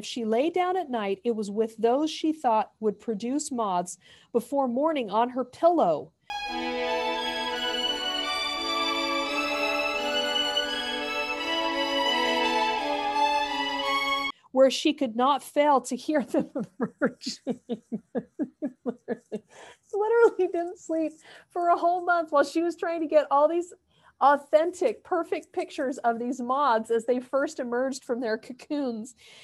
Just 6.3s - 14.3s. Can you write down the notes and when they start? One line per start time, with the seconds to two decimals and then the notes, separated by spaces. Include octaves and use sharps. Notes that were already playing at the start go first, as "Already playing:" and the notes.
Already playing: G#5
6.47 B3 E4 A4
6.83 A5
7.17 B3 E4 A4 G#6
7.53 F#6
7.87 A3 D4 F#4
8.22 D6
8.57 C#4 E4 A4 D6
9.27 A3 D4 G#4 E6
9.97 B3 D4 G#4 F#6
10.67 B3 D4 A4 G#6
11.02 E6
11.37 C#4 E4 A4 B5
11.72 B5
12.07 B3 E4 A4
12.42 A5
12.77 D4 G#4 G#5
13.12 A5
13.48 C#4 G#4 B5
13.82 C#6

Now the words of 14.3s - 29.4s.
Where she could not fail to hear them emerging. literally didn't sleep for a whole month while she was trying to get all these authentic, perfect pictures of these moths as they first emerged from their cocoons.